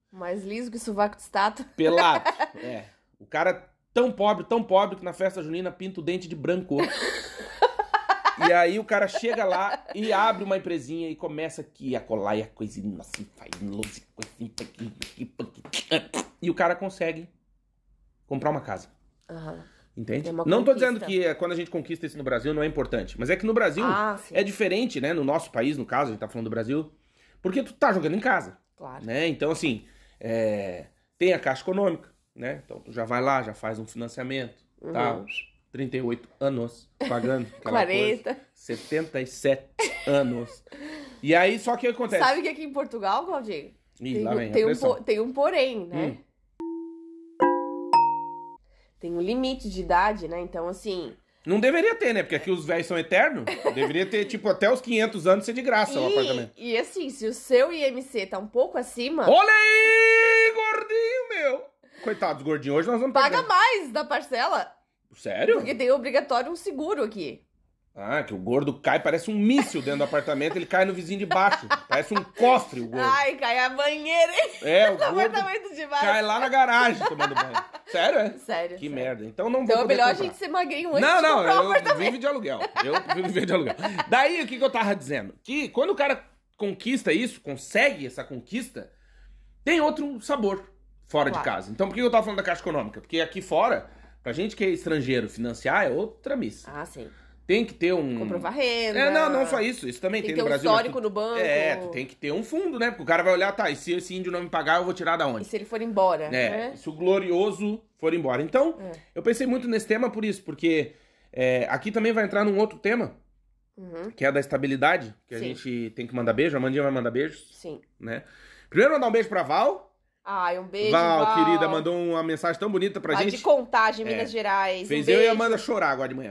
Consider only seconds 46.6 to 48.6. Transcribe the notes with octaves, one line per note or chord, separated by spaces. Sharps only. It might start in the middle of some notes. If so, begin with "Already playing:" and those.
Already playing: E4
D4 F4 C5
A#5